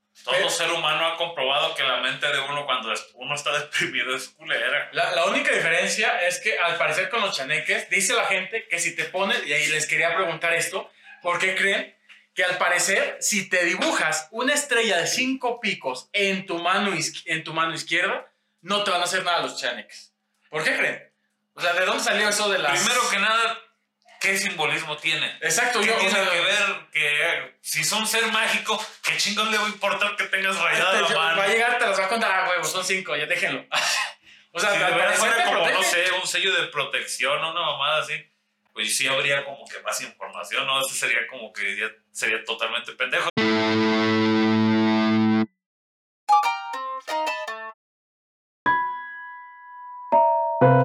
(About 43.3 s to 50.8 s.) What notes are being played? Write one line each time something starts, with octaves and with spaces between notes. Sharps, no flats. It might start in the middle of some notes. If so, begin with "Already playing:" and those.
A3 E4
G#5 D6
G5 A#5 F6
C4
D#4 G4 D#5 F5
D#5 A5 B5
A3
B5 G#6
D5 E5 A#5
C3 C4 B4 F5